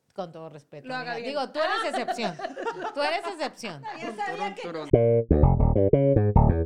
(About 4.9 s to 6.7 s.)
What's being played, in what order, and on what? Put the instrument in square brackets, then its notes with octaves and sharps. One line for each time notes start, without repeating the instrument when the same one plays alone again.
[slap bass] A#2
D2
F1
D#1
G2
C#3
G#2
D1
E2